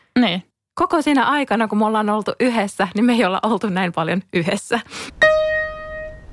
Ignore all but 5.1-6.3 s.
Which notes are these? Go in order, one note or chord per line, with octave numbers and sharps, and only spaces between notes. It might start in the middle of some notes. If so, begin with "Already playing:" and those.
D#5 A#6